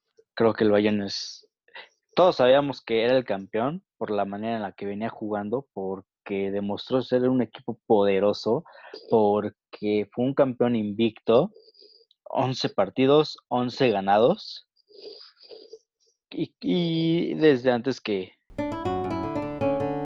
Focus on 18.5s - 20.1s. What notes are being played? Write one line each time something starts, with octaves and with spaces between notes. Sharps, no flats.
D4
E4
F#2 F#4
F#2
E4
D3
D4
D3
D3 C#4
D3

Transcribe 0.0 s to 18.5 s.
creo que el Bayern es... Todos sabíamos que era el campeón por la manera en la que venía jugando, porque demostró ser un equipo poderoso, porque fue un campeón invicto 11 partidos, 11 ganados. Y, desde antes que,